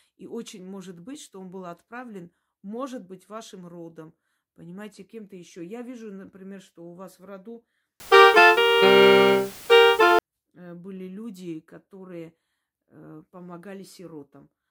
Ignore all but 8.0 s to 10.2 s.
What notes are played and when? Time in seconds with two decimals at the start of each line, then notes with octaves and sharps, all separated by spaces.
8.12 G4 A#4
8.34 F4 A4
8.57 G4 A#4
8.80 C3 G3
9.70 G4 A#4
9.99 F4 A4